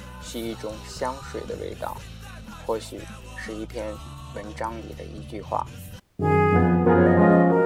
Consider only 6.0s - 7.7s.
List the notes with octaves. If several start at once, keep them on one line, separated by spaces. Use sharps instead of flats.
F#2 D#3 F#3 G#4
F2 F3 B3
F#2 F3 B3 F4 G#4 A#4
C#5
D#5
F3 G#3 C#4 F4 D#5
F#4 A#4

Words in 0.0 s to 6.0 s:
是一种香水的味道，或许是一篇文章里的一句话，